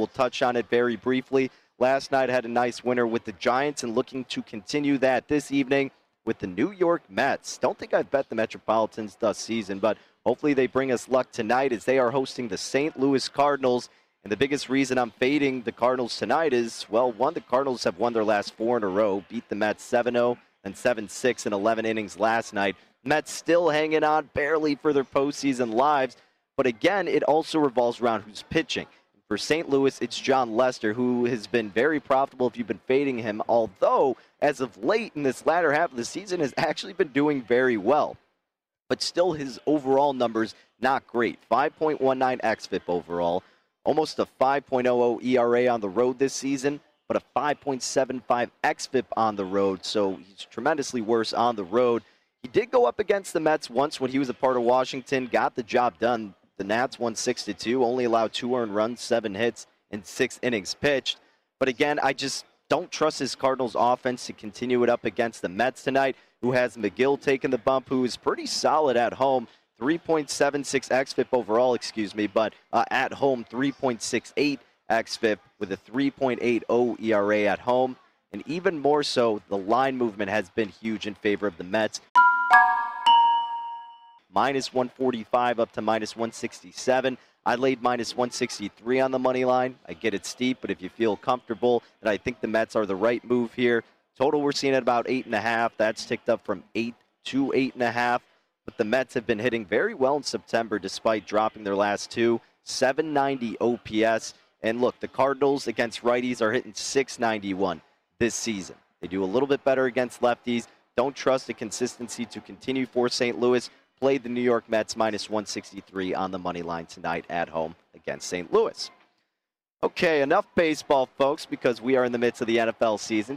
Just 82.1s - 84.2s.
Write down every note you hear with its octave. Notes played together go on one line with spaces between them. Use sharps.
B5 F6
F#5 A#5 B5 D6 G#6
A#5 F#7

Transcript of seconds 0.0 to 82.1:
We'll touch on it very briefly. Last night had a nice winner with the Giants and looking to continue that this evening with the New York Mets. Don't think I've bet the Metropolitans this season, but hopefully they bring us luck tonight as they are hosting the St. Louis Cardinals. And the biggest reason I'm fading the Cardinals tonight is, well, one, the Cardinals have won their last four in a row, beat the Mets 7 0 and 7 6 in 11 innings last night. Mets still hanging on barely for their postseason lives. But again, it also revolves around who's pitching. For St. Louis, it's Jon Lester, who has been very profitable if you've been fading him, although as of late in this latter half of the season has actually been doing very well. But still, his overall numbers not great. 5.19 xFIP overall, almost a 5.00 ERA on the road this season, but a 5.75 xFIP on the road. So he's tremendously worse on the road. He did go up against the Mets once when he was a part of Washington, got the job done. The Nats won 6 to 2, only allowed two earned runs, seven hits, and six innings pitched. But again, I just don't trust his Cardinals offense to continue it up against the Mets tonight, who has Megill taking the bump, who is pretty solid at home. 3.76 xFIP overall, excuse me, but uh, at home 3.68 xFIP with a 3.80 ERA at home. And even more so, the line movement has been huge in favor of the Mets.